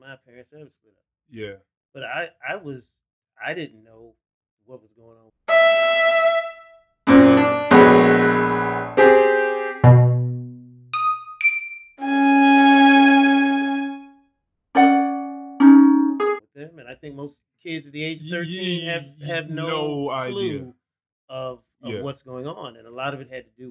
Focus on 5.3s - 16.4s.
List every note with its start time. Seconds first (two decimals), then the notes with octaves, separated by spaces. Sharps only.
5.49 E5
7.07 F#2 A#2 C4
7.37 D4
7.71 A#1 G#3 A3 B3 F#4 C#5
8.97 C4 G4 G#4
9.84 B2
10.94 D#6
11.41 D7
12.04 C#4 G#5
14.75 C#4 D5 F#5
15.60 C#4 D#4
16.20 G#4